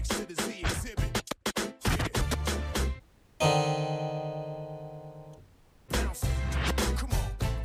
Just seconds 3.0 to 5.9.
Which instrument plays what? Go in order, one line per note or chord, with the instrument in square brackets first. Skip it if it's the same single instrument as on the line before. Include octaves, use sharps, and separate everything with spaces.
[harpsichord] D3 D#3 C4 D#4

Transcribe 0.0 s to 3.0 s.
X to the Z exhibit. Yeah.